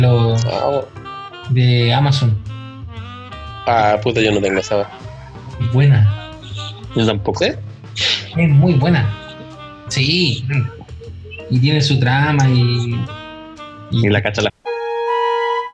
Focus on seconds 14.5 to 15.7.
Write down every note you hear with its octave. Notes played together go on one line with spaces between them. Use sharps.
A#4 G#5
B5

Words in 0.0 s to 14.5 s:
los Ah, de Amazon. Ah, puta, yo no tengo esa. buena. Yo tampoco. ¿Sí? Es muy buena. Sí. Y tiene su trama y. Y la cacha la